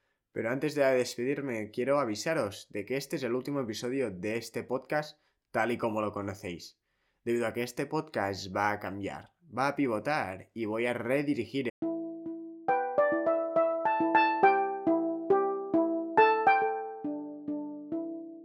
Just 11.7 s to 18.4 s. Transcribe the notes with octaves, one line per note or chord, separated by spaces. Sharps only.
E4
E4
B4 G5
D5
E4
E5
E4 E5
A5
E4
A5
G4 G5
E4
G4
E4
A4 A5
G5
A4
D4
D4
E4